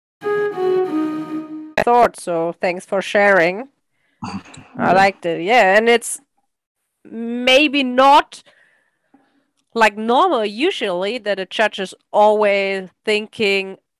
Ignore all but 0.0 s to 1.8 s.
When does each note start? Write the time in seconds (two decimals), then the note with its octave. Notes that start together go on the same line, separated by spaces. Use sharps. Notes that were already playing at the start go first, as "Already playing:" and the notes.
0.23 G#4
0.55 F#4
0.88 D#4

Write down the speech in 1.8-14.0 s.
thought. So thanks for sharing. I liked it. Yeah, and it's maybe not like normal usually that a judge is always thinking